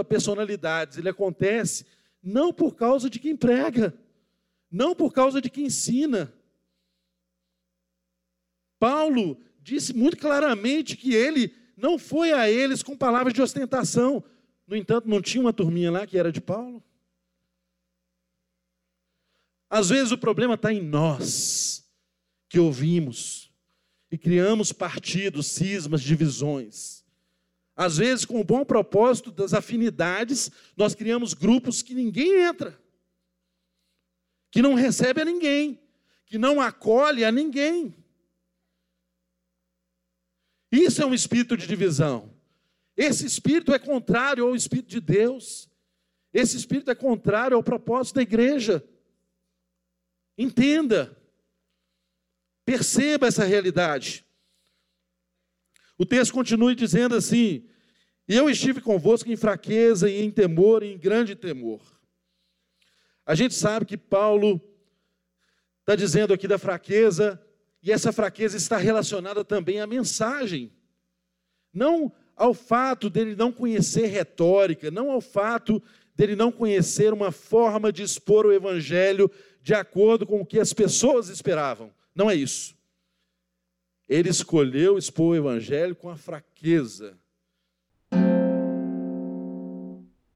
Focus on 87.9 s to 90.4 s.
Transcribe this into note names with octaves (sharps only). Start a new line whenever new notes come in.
F3 F#3 A3 C4